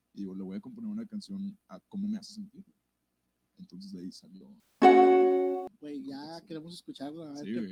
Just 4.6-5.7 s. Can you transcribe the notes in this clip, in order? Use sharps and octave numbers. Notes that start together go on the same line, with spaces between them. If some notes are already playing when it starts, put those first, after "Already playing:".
C#4 F#4 F#5